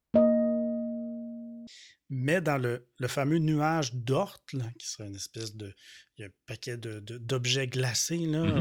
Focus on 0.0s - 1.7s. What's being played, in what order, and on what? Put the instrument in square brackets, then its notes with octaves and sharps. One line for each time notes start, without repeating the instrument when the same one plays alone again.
[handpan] A#3 D#5